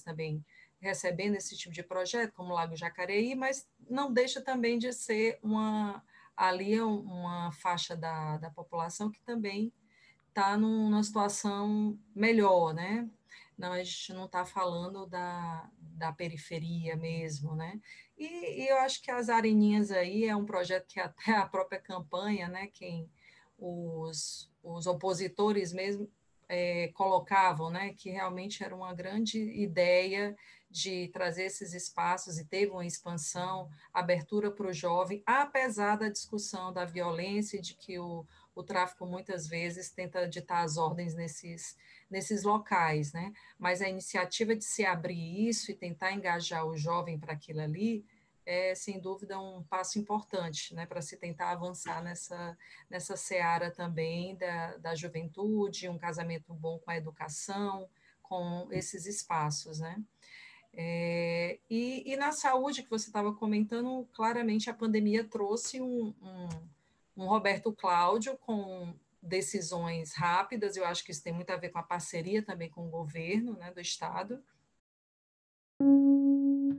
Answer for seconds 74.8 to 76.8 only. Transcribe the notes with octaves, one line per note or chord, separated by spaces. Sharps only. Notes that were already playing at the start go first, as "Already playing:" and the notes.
C#4